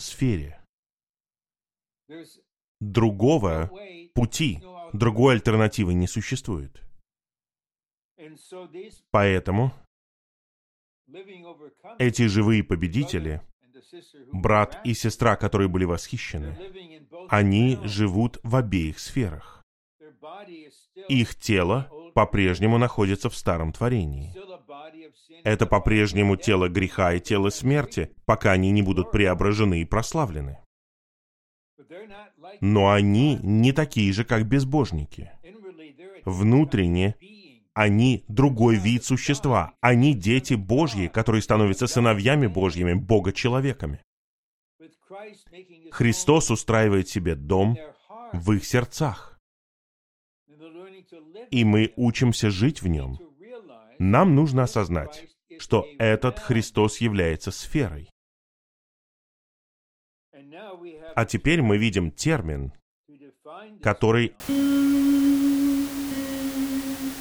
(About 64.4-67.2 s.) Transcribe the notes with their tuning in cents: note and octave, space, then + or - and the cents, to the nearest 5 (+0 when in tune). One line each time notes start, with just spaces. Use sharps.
C#4 +10
C#4 -40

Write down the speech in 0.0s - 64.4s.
сфере. Другого пути, другой альтернативы не существует. Поэтому эти живые победители, брат и сестра, которые были восхищены, они живут в обеих сферах. Их тело по-прежнему находится в старом творении. Это по-прежнему тело греха и тело смерти, пока они не будут преображены и прославлены. Но они не такие же, как безбожники. Внутренне они другой вид существа. Они дети Божьи, которые становятся сыновьями Божьими, Бога-человеками. Христос устраивает себе дом в их сердцах. И мы учимся жить в нем. Нам нужно осознать, что этот Христос является сферой. А теперь мы видим термин, который